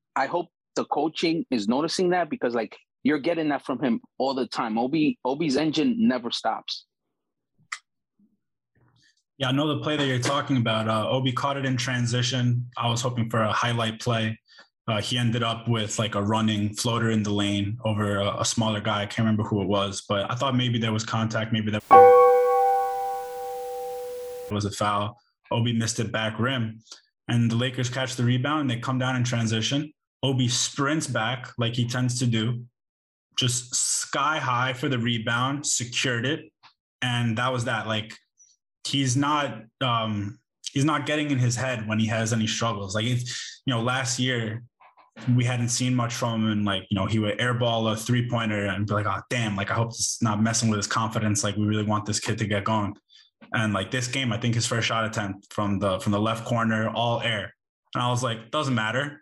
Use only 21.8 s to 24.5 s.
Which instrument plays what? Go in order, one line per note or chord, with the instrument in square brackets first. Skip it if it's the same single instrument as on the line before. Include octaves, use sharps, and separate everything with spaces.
[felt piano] B4 G5 C#6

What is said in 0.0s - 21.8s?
I hope the coaching is noticing that because like you're getting that from him all the time. Obi Obi's engine never stops. Yeah, I know the play that you're talking about. Uh, Obi caught it in transition. I was hoping for a highlight play. Uh, he ended up with like a running floater in the lane over a, a, smaller guy. I can't remember who it was, but I thought maybe there was contact, maybe there